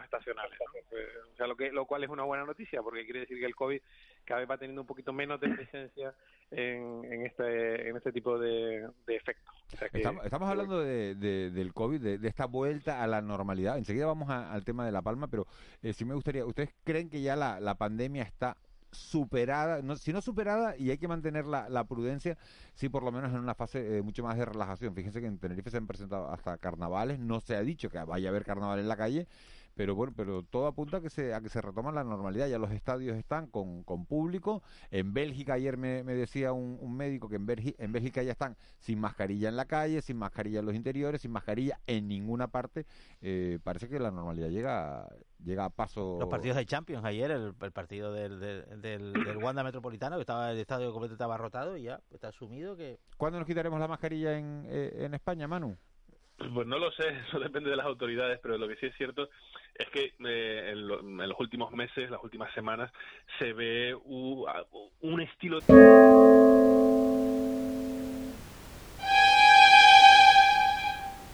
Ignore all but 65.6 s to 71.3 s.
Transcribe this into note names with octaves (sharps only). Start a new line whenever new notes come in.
A3 C4 C#5 D#5
G5 G#5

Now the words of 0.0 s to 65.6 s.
estacionales, ¿no? o sea, lo que lo cual es una buena noticia porque quiere decir que el COVID cada vez va teniendo un poquito menos de presencia en, en este en este tipo de, de efectos. O sea que, estamos, estamos, hablando de, de, del COVID, de, esta vuelta a la normalidad. Enseguida vamos a, al tema de La Palma, pero eh, sí me gustaría, ¿ustedes creen que ya la, la pandemia está superada, no, si no superada y hay que mantener la, prudencia, sí por lo menos en una fase eh, mucho más de relajación. Fíjense que en Tenerife se han presentado hasta carnavales, no se ha dicho que vaya a haber carnaval en la calle, pero bueno, pero todo apunta a que se, a que se retoma la normalidad, ya los estadios están con, con público, en Bélgica ayer me, me decía un, un, médico que en, Bélgica, en Bélgica ya están sin mascarilla en la calle, sin mascarilla en los interiores, sin mascarilla en ninguna parte, eh, parece que la normalidad llega llega a paso. Los partidos de Champions ayer, el, el partido del, del, del, del, Wanda Metropolitano, que estaba el estadio completamente abarrotado y ya está asumido que. ¿Cuándo nos quitaremos la mascarilla en, eh, en España, Manu? Pues no lo sé, eso depende de las autoridades, pero lo que sí es cierto es que eh, en, lo, en, los últimos meses, las últimas semanas, se ve uh, un estilo